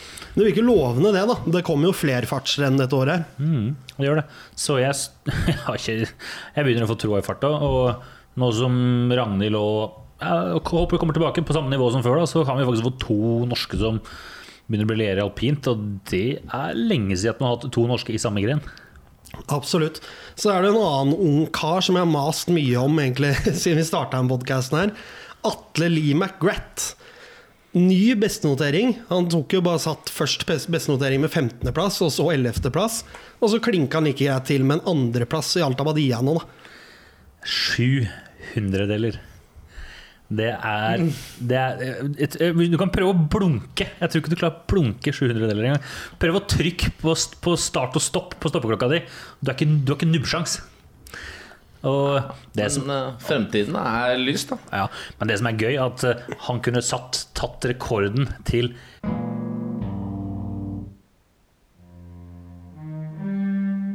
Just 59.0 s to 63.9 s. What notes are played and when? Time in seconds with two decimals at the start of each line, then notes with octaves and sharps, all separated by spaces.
59.04 A#2 E3 G#3
59.81 A#1 G2
61.74 F2
62.74 D#3
63.16 G3